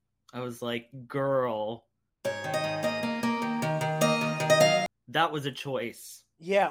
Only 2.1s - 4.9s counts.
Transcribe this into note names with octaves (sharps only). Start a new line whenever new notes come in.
G#2 C#5
D#3
D#5
G#2
A#3 D#5
A#3
A#3
D#3
D#3
D#3
A#3 D#5
D#3
D#3
D#5
F#3 F5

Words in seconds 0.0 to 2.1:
I was like, girl,